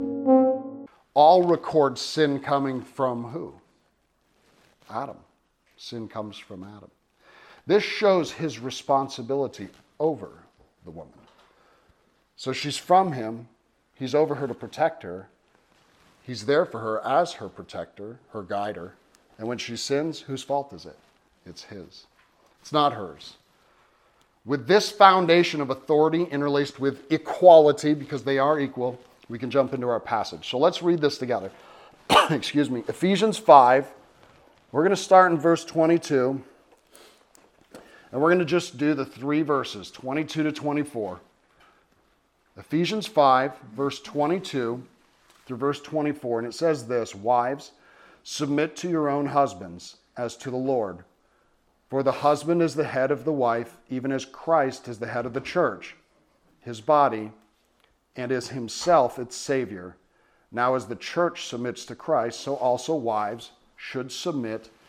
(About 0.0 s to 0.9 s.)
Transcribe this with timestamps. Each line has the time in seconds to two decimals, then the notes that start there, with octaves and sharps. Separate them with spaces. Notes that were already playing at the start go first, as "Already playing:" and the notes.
Already playing: A#3 C#4
0.27 C4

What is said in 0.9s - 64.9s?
all record sin coming from who? Adam. Sin comes from Adam. This shows his responsibility over the woman. So she's from him, he's over her to protect her. He's there for her as her protector, her guider. And when she sins, whose fault is it? It's his. It's not hers. With this foundation of authority interlaced with equality, because they are equal, we can jump into our passage. So let's read this together. Excuse me. Ephesians 5. We're going to start in verse 22. And we're going to just do the three verses 22 to 24. Ephesians 5, verse 22 through verse 24. And it says this Wives, submit to your own husbands as to the Lord. For the husband is the head of the wife, even as Christ is the head of the church, his body and is himself its Savior. Now, as the church submits to Christ, so also wives should submit